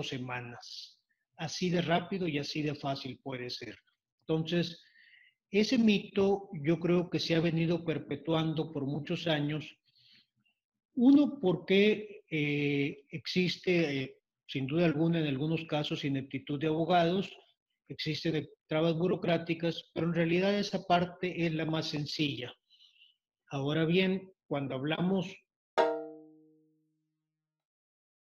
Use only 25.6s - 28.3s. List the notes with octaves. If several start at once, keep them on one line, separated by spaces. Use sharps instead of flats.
D#3 A#4 E5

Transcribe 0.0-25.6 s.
semanas. Así de rápido y así de fácil puede ser. Entonces, ese mito yo creo que se ha venido perpetuando por muchos años. Uno, porque eh, existe, eh, sin duda alguna, en algunos casos, ineptitud de abogados, existen trabas burocráticas, pero en realidad esa parte es la más sencilla. Ahora bien, cuando hablamos